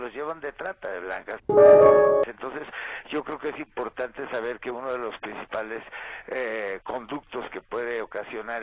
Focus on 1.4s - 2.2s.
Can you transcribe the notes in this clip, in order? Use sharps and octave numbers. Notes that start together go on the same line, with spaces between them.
G#4
D5
D#5
G#4
C#5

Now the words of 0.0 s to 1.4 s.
los llevan de trata de blancas.